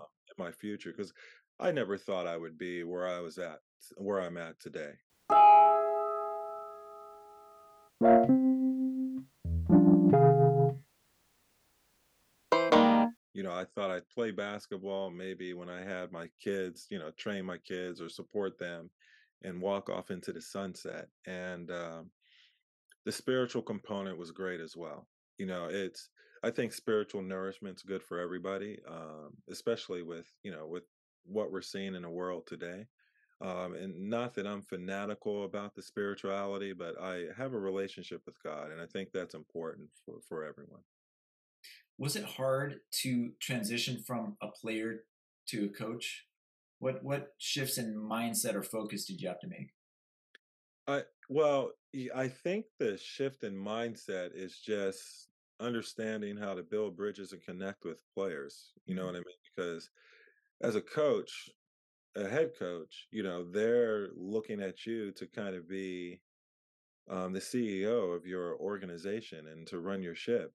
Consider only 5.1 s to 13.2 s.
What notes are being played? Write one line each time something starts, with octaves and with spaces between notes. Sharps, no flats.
G#4 E5
A#3 F4 A#4 C#5 E5 F5
C4
E2
F3 G3 C#4 D4 F4
C3 D#3 G#4 F5
E3 C5
D#3 G3 G#3 A#3